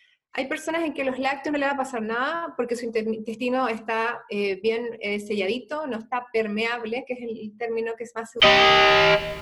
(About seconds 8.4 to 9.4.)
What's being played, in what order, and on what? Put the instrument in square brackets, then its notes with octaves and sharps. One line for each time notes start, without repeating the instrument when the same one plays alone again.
[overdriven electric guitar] G4 D#5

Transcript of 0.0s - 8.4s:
Hay personas en que los lácteos no le va a pasar nada porque su intestino está eh, bien eh, selladito, no está permeable, que es el término que más se